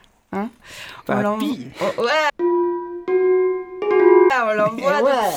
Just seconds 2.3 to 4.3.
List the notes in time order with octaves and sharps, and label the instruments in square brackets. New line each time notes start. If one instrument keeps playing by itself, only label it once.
[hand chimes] F4
F#4
G#4
F#4
F4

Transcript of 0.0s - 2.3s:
Hein On l'en- Papy. Ouais,